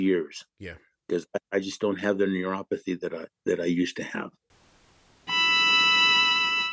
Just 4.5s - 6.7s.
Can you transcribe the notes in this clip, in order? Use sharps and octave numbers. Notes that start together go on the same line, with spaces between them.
B5 E6